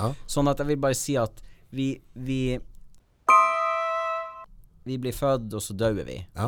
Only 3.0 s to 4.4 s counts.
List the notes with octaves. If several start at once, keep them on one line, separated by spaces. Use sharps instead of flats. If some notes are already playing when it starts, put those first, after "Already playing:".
E5 C6 D#6 D7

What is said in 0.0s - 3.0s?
ja, ja. Sånn at jeg vil bare si at vi, vi,